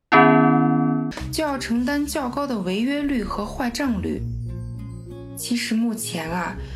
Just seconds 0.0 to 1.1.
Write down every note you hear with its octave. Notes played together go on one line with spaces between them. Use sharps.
D#3 B3 C#4 E4